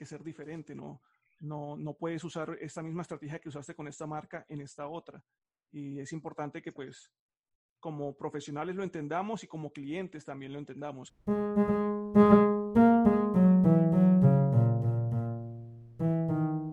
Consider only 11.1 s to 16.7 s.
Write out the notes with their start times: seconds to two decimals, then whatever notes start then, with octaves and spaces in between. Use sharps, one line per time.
11.28 G#3
11.56 G#3
12.16 G#3
12.75 A#3
13.05 G#3
13.34 F#3
13.64 E3
13.93 F#3
14.22 C#3
14.52 A#2
14.82 A#2
15.12 A#2
16.00 E3
16.29 D#3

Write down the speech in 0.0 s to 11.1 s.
ser diferente, ¿no? no, no puedes usar esta misma estrategia que usaste con esta marca en esta otra. Y es importante que pues como profesionales lo entendamos y como clientes también lo entendamos,